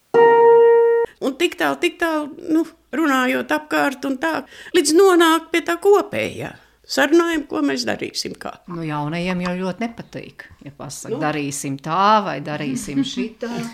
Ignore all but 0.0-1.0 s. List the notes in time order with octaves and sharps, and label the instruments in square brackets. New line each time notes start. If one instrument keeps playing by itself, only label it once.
[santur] A#4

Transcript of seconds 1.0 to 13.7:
un tik tālu, tik tālu, nu, runājot apkārt un tā, līdz nonākt pie tā kopējā. Sarunājam, ko mēs darīsim. Kā. Nu, jaunajiem jau ļoti nepatīk. Ja pasaka, nu. darīsim tā vai darīsim šitā.